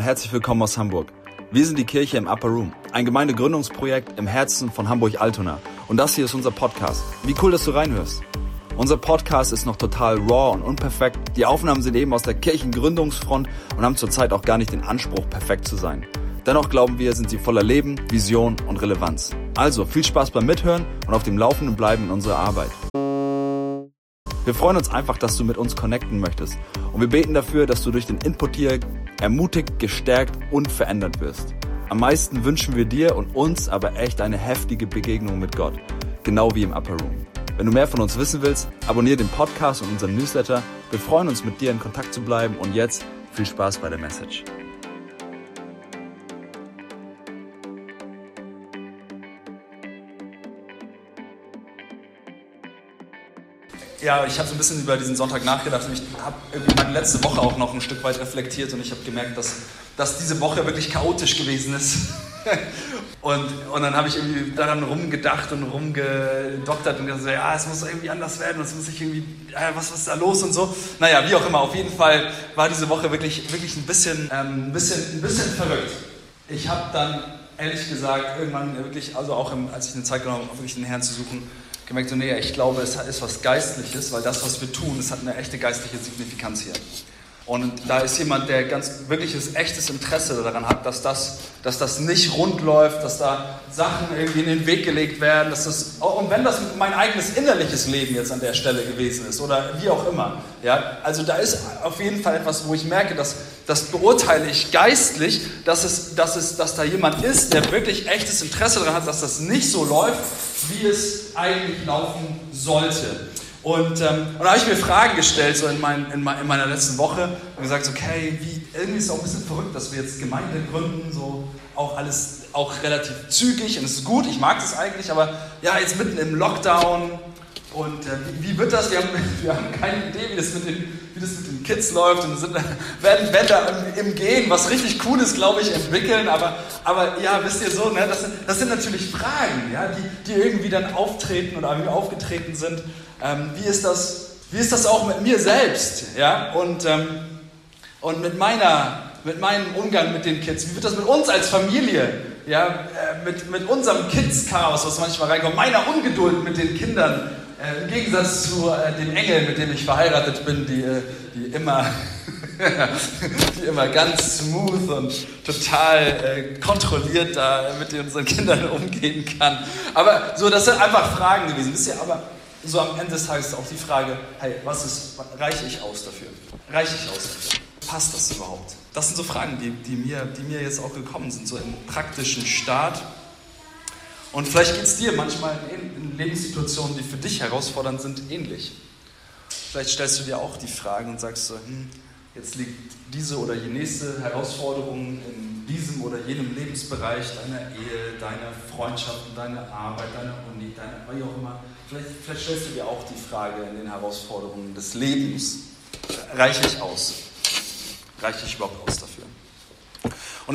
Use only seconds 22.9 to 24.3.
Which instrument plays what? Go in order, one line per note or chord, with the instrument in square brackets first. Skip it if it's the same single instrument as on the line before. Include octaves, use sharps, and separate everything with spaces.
[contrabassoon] C#3